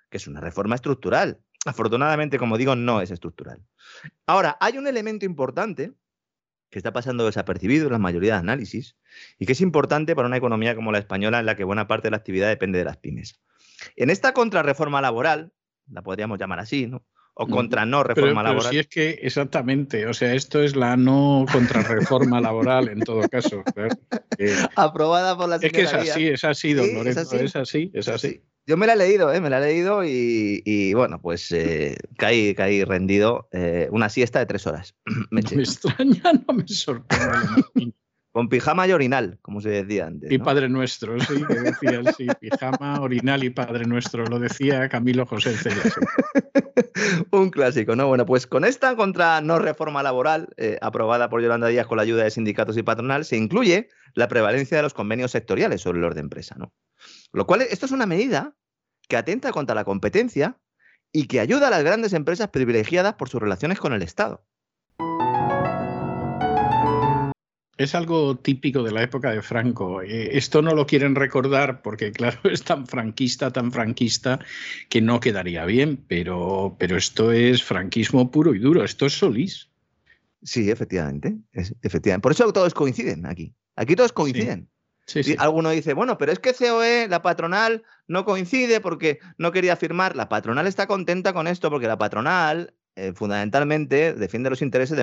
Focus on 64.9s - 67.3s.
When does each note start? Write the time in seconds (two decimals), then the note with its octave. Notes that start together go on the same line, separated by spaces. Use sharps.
64.99 E3 B5
65.20 B2 A5
65.34 G#5
65.39 F#1
65.50 C#5
65.60 F#1
65.65 E5
65.80 B2
66.01 F#1
66.21 F#1
66.41 D2 F#5
66.57 E1 G#5
66.71 A5
66.81 D2 B5
67.02 C#3 A5